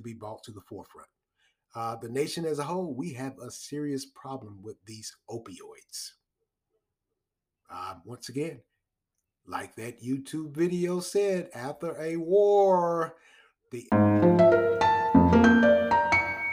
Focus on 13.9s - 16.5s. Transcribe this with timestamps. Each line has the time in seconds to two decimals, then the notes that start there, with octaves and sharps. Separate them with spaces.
13.92 G#2
14.22 F3
14.39 E5
14.52 A#4
14.81 A5
15.14 F2
15.33 A#3
15.44 G6
15.63 D5
15.91 A#5
16.12 C#7